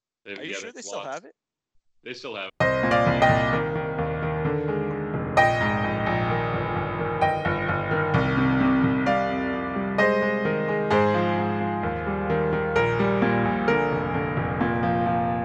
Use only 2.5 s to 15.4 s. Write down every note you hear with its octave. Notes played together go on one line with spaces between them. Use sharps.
C2 C5 D#5
A#2
D5 F5
C2
D#5 G5
C2
D#3
D#3
D#2
D#3
D3
G#3
G#3
F1
A#1 D#5 G5
G#2
A#1
A#1
D#3
G1
G1
D#3
G1 D#5 G5
G1
G1
D#3
C2
C3
C3
C2
G3 D5 F5
F2
F2
G3
G#3 C5 D#5
G#3
D#3
G#3
G#2 G#4 C5
F3
G#2
F3
D#2
G3
D#3
D#3
A#1 A#4
G3
A#2
A#1
D3 A#4
F1
D3
F1
A#2
F3
F3